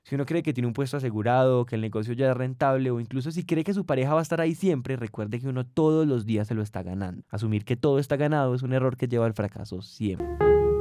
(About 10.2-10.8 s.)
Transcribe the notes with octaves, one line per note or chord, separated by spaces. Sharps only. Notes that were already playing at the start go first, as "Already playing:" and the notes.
Already playing: D2 F4
D2 G#4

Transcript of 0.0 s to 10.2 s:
Si uno cree que tiene un puesto asegurado, que el negocio ya es rentable o incluso si cree que su pareja va a estar ahí siempre, recuerde que uno todos los días se lo está ganando. Asumir que todo está ganado es un error que lleva al fracaso siempre.